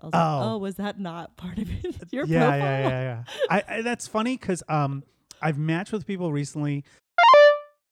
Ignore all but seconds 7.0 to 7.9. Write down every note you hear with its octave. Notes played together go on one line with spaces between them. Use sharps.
F5
A#5
C6
D5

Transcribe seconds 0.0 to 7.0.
I was Oh. like, oh, was that not part of it? Your yeah, profile? yeah, yeah, yeah. I, I that's funny because um, I've matched with people recently